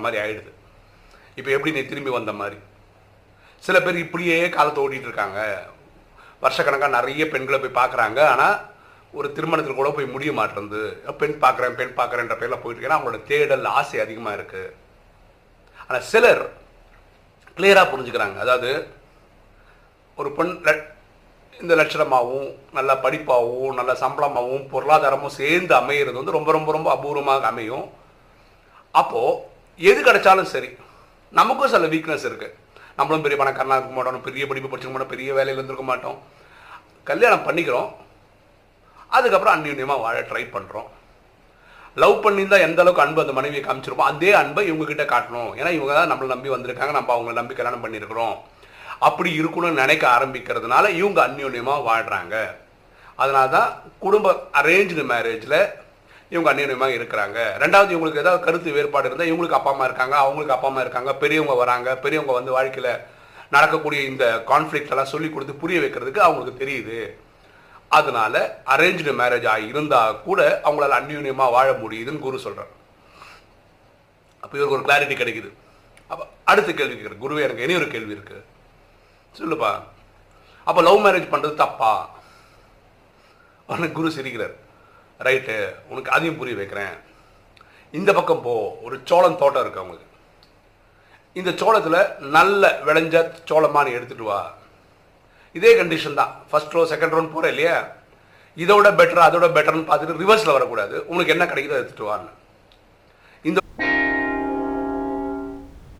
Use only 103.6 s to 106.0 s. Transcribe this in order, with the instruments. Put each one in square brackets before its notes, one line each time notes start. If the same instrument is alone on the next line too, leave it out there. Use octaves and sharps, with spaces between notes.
[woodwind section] C3 C#4 [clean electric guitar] D#4 F4 A#4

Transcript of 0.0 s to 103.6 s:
மாதிரி ஆகிடுது இப்போ எப்படி நீ திரும்பி வந்த மாதிரி? சில பேர் இப்படியே காலத்தை ஓட்டிகிட்டு இருக்காங்க. வருஷக்கணக்காக நிறைய பெண்களை போய் பார்க்குறாங்க. ஆனால் ஒரு திருமணத்தில் கூட போய் முடிய மாட்டேருந்து பெண் பார்க்குறேன் பெண் பார்க்குறேன்ற பேரில் போயிட்டு இருக்கேன்னா அவங்களோட தேடல் ஆசை அதிகமாக இருக்குது ஆனால் சிலர் கிளியராக புரிஞ்சுக்கிறாங்க. அதாவது ஒரு பெண் இந்த லட்சணமாகவும் நல்ல படிப்பாகவும் நல்ல சம்பளமாகவும் பொருளாதாரமும் சேர்ந்து அமையிறது வந்து ரொம்ப ரொம்ப ரொம்ப அபூர்வமாக அமையும். அப்போது எது கிடைச்சாலும் சரி நமக்கும் சில வீக்னஸ் இருக்குது நம்மளும் பெரிய பணக்காரனாக இருக்க மாட்டோம் பெரிய படிப்பு படிச்சிருக்க மாட்டோம் பெரிய வேலையில் இருந்திருக்க மாட்டோம். கல்யாணம் பண்ணிக்கிறோம். அதுக்கப்புறம் அந்யூன்யமாக வாழ ட்ரை பண்ணுறோம் லவ் பண்ணியிருந்தா எந்த அளவுக்கு அன்பு அந்த மனைவியை காமிச்சிருப்போம் அதே அன்பை இவங்ககிட்ட காட்டணும். ஏன்னா இவங்க தான் நம்மளை நம்பி வந்திருக்காங்க நம்ம அவங்கள நம்பி கல்யாணம் பண்ணியிருக்கிறோம். அப்படி இருக்கணும்னு நினைக்க ஆரம்பிக்கிறதுனால இவங்க அந்யோன்யமாக வாழ்கிறாங்க அதனால தான் குடும்ப அரேஞ்சு மேரேஜில் இவங்க அந்யோன்யமாக இருக்கிறாங்க. ரெண்டாவது இவங்களுக்கு ஏதாவது கருத்து வேறுபாடு இருந்தால் இவங்களுக்கு அப்பா அம்மா இருக்காங்க அவங்களுக்கு அப்பா அம்மா இருக்காங்க பெரியவங்க வராங்க பெரியவங்க வந்து வாழ்க்கையில் நடக்கக்கூடிய இந்த கான்ஃப்ளிக்டெல்லாம் சொல்லி கொடுத்து புரிய வைக்கிறதுக்கு அவங்களுக்கு தெரியுது. அதனால அரேஞ்சு மேரேஜ் இருந்தால் கூட அவங்களால அந்யூன்யமாக வாழ முடியுதுன்னு குரு சொல்கிறார் அப்போ இவருக்கு ஒரு கிளாரிட்டி கிடைக்குது. அப்போ அடுத்த கேள்வி கேட்குறேன். குருவே எனக்கு இனி ஒரு கேள்வி இருக்குது சொல்லுப்பா. அப்போ லவ் மேரேஜ் பண்ணுறது தப்பா? உனக்கு குரு சிரிக்கிறார். ரைட்டு உனக்கு அதையும் புரிய வைக்கிறேன். இந்த பக்கம் போ. ஒரு சோளம் தோட்டம் இருக்கு அவங்களுக்கு. இந்த சோளத்தில் நல்ல விளைஞ்ச சோளமா நீ எடுத்துட்டு வா. இதே கண்டிஷன் தான். ஃபர்ஸ்ட் ரோ செகண்ட் ரோன்னு போகிற இல்லையா? இதோட பெட்டர் அதோட பெட்டர்னு பார்த்துட்டு ரிவர்ஸில் வரக்கூடாது. உனக்கு என்ன கிடைக்குதோ எடுத்துட்டு வான்னு இந்த